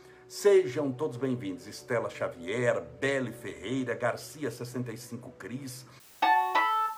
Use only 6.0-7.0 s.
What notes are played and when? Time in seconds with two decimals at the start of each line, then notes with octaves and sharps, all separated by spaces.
6.22 F#4 A5
6.55 A4 B5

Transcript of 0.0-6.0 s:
Sejam todos bem-vindos. Estela Xavier, Belle Ferreira, Garcia 65 Cris,